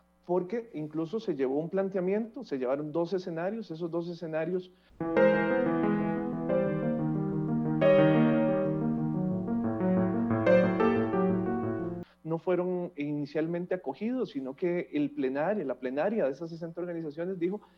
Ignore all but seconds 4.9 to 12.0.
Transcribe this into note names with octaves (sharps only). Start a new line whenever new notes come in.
E3
G#3 A#4 C5
E3
B3
E3
G#3
E3
B3
E3
G3 C5 D5
D#3
A#3
D#3
G3
D#3
A#3
D#3
G3 C#5 D#5
D#3
A#3
D#3
G3
D#3
A#3
D#3
F#3
A2
A#3
A2
F#3
A2
A#3
A2
F#3 C5 D5
A2
A#3 G4 A4
A2
F#3 G4
A2
A#3 F#4
A2
F3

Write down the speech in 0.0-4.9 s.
porque incluso se llevó un planteamiento, se llevaron dos escenarios, esos dos escenarios